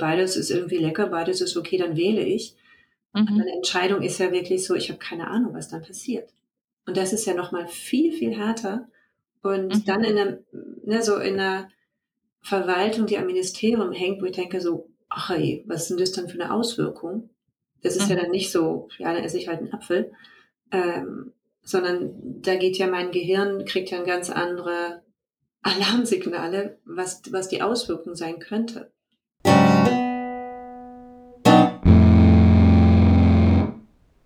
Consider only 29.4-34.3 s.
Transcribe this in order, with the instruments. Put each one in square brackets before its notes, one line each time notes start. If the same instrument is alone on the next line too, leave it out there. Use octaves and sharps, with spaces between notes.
[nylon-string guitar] G#2 C#3 F#3 D4 G4
B3
B2 F#3 B3 C4 D4 D#4
[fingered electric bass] F2 A2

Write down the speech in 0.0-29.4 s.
beides ist irgendwie lecker, beides ist okay, dann wähle ich. Mhm. Aber eine Entscheidung ist ja wirklich so, ich habe keine Ahnung, was dann passiert. Und das ist ja nochmal viel, viel härter. Und mhm. dann in einer, ne, so in einer Verwaltung, die am Ministerium hängt, wo ich denke so, ach ey, was sind das dann für eine Auswirkung? Das ist mhm. ja dann nicht so, ja, dann esse ich halt einen Apfel. Ähm, sondern da geht ja mein Gehirn, kriegt ja eine ganz andere Alarmsignale, was, was die Auswirkung sein könnte.